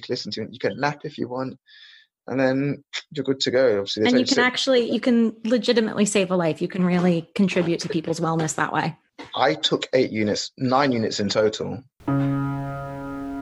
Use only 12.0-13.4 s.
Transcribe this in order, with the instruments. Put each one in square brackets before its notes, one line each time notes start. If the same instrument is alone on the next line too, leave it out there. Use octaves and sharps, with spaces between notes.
[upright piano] C#3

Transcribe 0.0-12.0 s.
You can listen to it. You can nap if you want. And then you're good to go. Obviously, and you can actually, you can legitimately save a life. You can really contribute to people's wellness that way. I took eight units, nine units in total